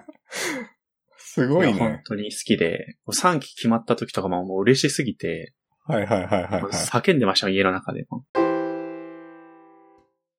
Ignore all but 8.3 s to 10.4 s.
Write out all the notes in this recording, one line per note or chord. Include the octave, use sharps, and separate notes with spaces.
E3 G4 C5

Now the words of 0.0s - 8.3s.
すごいや本ね。当に好きで、3期決まった時とかももう嬉しすぎて、はいはいはいはい、はい。叫んでましたよ、家の中で。